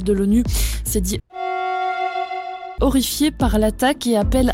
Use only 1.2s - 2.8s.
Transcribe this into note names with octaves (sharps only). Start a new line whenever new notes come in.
F#4 F5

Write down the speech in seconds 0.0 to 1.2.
de l'ONU s'est dit